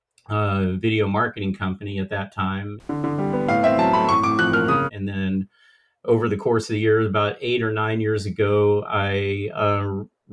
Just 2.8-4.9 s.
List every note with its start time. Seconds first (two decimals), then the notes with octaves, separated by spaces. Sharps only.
2.89 D3
3.04 D3
3.18 G3
3.33 B3
3.48 A2 F5
3.63 C4 E5
3.78 F#3 A5
3.93 A3 B5
4.09 A2 C#6
4.23 A2 D6
4.39 F3 F#6
4.53 A#3 F6
4.68 C#3 D#6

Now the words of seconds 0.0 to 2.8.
uh, video marketing company at that time.